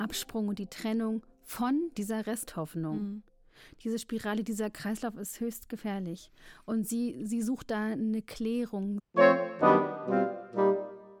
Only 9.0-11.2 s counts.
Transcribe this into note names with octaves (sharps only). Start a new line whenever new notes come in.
F3 A3 C4 C#5
F#2 D#3 G3 B3 D4 D#5
B2 G3 C4 F4
A#2 G3 A#3 D#4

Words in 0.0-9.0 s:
Absprung und die Trennung von dieser Resthoffnung. Mhm. Diese Spirale, dieser Kreislauf ist höchst gefährlich. Und sie, sie sucht da eine Klärung.